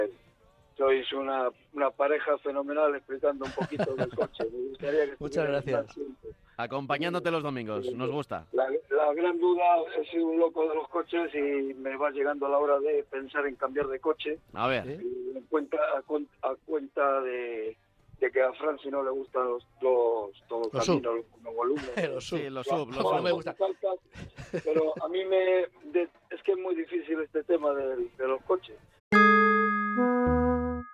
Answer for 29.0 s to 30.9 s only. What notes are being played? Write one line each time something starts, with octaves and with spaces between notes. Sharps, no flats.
G#3 A4 D#6 G#6 C7
B3
D#2